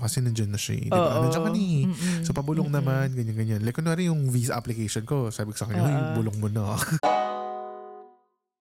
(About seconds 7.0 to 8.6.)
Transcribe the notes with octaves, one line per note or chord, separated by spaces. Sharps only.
G#3 B3 F#4 B4 D#5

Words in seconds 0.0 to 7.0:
kasi nandiyan na siya. eh." Di ba? Nandiyan ka ni. So, pabulong naman, ganyan, ganyan. Like, kunwari yung visa application ko, sabi ko sa kanya, uy, bulong mo na.